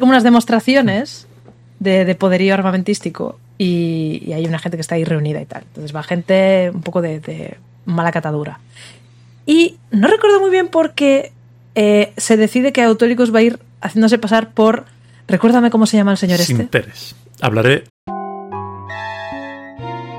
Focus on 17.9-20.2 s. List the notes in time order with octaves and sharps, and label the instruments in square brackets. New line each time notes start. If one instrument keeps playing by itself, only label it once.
[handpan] G3 F4 F#5 [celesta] E5 G5 C6
[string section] G2 [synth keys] G4 G#5 [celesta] B5 C#6
[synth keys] E5 A#6 B6 [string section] G#5 A5
[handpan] C#4
[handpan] B2 E4 [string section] F4 A#4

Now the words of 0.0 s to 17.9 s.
como unas demostraciones de, de poderío armamentístico y, y hay una gente que está ahí reunida y tal. Entonces va gente un poco de, de mala catadura. Y no recuerdo muy bien por qué eh, se decide que Autólicos va a ir haciéndose pasar por... Recuérdame cómo se llama el señor este. Sinteres. Hablaré